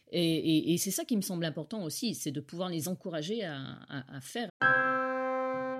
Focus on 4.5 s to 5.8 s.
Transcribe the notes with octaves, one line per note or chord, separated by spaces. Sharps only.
C4 E6 G6 G#6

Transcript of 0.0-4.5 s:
Et, c'est ça qui me semble important aussi, c'est de pouvoir les encourager à, faire,